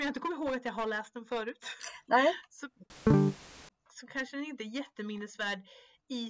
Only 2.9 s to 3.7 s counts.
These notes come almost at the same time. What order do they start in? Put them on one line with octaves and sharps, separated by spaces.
A3 D3 G3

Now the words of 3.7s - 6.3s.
så kanske den inte är jätteminnesvärd i